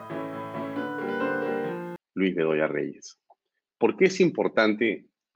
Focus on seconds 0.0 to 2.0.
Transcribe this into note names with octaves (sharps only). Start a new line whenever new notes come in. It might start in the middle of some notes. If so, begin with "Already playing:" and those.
Already playing: A2 D#5
E3 A3 C#4 E4
A2
E3 A3 C#4 E4
D3 B4
G3 A#3
B4
D3 C5
G3 A#3
F3